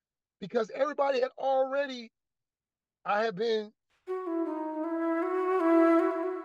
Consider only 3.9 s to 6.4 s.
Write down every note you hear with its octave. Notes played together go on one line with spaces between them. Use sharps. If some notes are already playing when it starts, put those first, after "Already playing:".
F#4
E4
D#4
E4
F#4
E4
F#4
E4
F#4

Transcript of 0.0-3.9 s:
because everybody had already, I have been